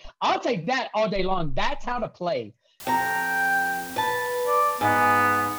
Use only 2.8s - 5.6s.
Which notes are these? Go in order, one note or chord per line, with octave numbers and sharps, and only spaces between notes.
F2 G5 A#5
B4 A5
D5
G#2 B3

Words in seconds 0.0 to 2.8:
I'll take that all day long. That's how to play.